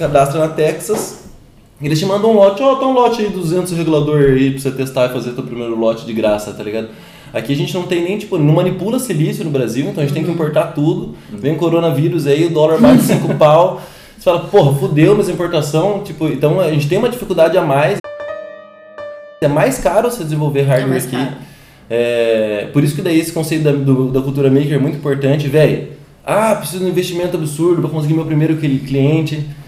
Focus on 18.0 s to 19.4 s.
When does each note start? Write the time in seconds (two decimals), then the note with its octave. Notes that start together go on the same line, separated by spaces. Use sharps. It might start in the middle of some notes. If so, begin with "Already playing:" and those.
18.04 D5
18.20 D5
18.28 D#5
18.98 D5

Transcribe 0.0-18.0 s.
cadastra na Texas, e eles te mandam um lote, ó, tá um lote aí, 200 regulador aí pra você testar e fazer teu primeiro lote de graça, tá ligado? Aqui a gente não tem nem, tipo, não manipula silício no Brasil, então a gente tem que importar tudo. Vem o coronavírus aí, o dólar bate 5 pau. Você fala, porra, fudeu, mas importação, tipo, então a gente tem uma dificuldade a mais,